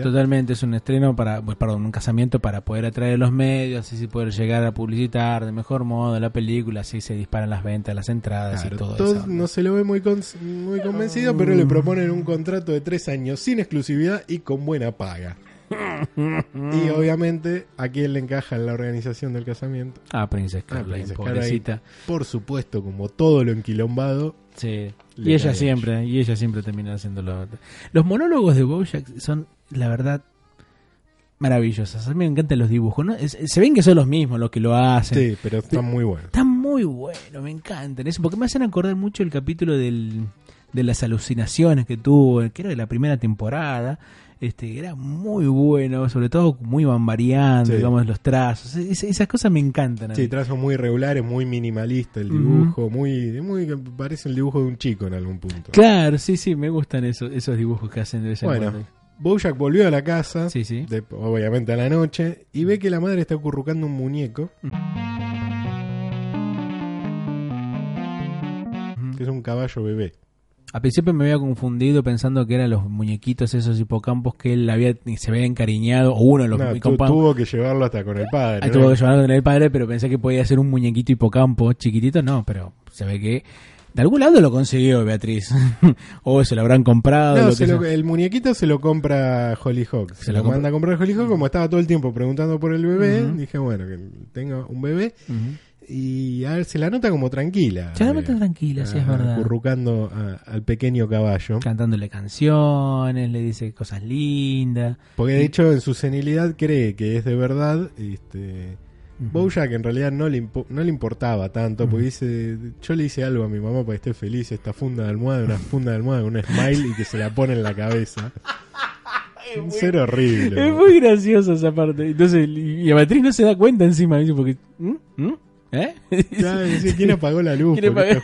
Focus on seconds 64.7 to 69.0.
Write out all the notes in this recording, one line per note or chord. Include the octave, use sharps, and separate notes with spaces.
D#3 F#3
G#2 A#3
G#2 A#3
A#3
G#2
A#3
B2 F#3
B2
B2 F#3
G#3 D4
G#3
F#3 D4
F#3
F3 D4
F3
D#3 G#3
D3 D4
B2 B3
D3 G#3
F3 B3
D3
F#3 D4
A#3
F#3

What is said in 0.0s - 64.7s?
Totalmente, es un estreno para, pues, perdón, un casamiento para poder atraer a los medios, así poder llegar a publicitar de mejor modo la película, así se disparan las ventas, las entradas Claro, y todo eso. no se lo ve muy, con- muy convencido, pero le proponen un contrato de tres años sin exclusividad y con buena paga. y obviamente, ¿a quién le encaja en la organización del casamiento? Ah, Princess Ah, Caroline, Princess pobrecita. Por supuesto, como todo lo enquilombado, Sí. Y ella siempre, y ella siempre termina haciéndolo. Los monólogos de Bojack son, la verdad, maravillosos. A mí me encantan los dibujos. ¿no? Es- se ven que son los mismos los que lo hacen. sí, pero está muy bueno. Están muy buenos, me encantan. Eso, porque me hacen acordar mucho el capítulo del, de las alucinaciones que tuvo, que era de la primera temporada. Este, era muy bueno, sobre todo muy bambariando, Sí. digamos, los trazos. Es- esas cosas me encantan. Sí, trazos muy regulares, muy minimalista el dibujo, muy, muy parece el dibujo de un chico en algún punto. Claro, sí, sí, me gustan esos, esos dibujos que hacen de vez en Bueno, cuando. Bojack volvió a la casa, Sí, sí. de- obviamente a la noche, y ve que la madre está acurrucando un muñeco,